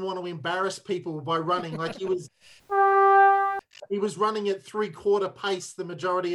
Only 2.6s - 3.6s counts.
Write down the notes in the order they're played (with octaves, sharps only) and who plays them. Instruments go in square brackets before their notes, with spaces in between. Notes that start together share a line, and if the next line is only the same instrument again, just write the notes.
[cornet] G4